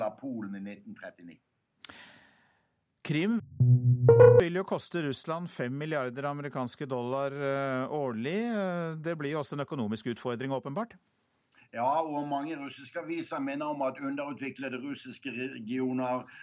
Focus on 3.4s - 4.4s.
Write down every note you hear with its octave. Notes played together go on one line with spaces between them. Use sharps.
B2
A#2 A#4
B4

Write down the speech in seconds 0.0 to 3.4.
av Polen i 1939. Krim